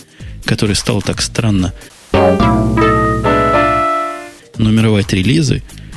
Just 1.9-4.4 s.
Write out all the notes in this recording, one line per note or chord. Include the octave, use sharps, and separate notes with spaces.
F#2 F#3 G#3 G4
B1 A2 E4 F5 D6
E4 A4 D#5
G#3 B3 D4 E5
D4 F4 D5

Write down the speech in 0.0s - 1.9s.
который стал так странно